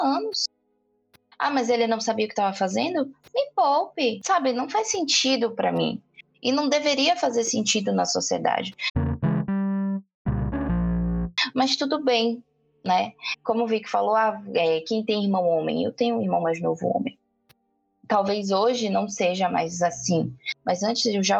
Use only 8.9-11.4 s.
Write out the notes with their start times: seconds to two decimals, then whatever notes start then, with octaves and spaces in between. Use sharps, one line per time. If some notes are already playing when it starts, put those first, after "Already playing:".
8.96 E2 C#3 A#3
9.22 C#3 E3 F#3 G#3
9.48 G3
10.26 C2 A#2 C#3 G3
10.52 D2 D3 C#4
10.69 A#1 F3